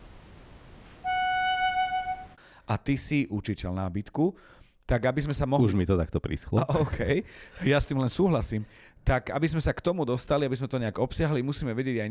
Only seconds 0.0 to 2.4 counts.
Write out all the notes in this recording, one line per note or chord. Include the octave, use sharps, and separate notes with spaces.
F#5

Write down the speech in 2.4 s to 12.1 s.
a ty si učiteľ nábytku, tak aby sme sa mohli... Už mi to takto príschlo. A, OK, ja s tým len súhlasím. Tak aby sme sa k tomu dostali, aby sme to nejak obsiahli, musíme vedieť aj